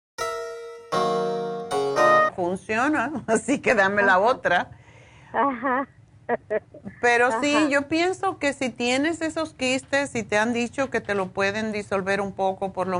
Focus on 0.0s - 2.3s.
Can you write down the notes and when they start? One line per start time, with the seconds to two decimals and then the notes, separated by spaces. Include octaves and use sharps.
0.19 A#4 E5
0.92 D#3 F#3 A#3
1.71 C#3 F#5
1.96 A#2 D3 A#4 D#5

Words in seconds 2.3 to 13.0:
funciona, así que dame la otra. Ajá. Pero sí, yo pienso que si tienes esos quistes y te han dicho que te lo pueden disolver un poco por lo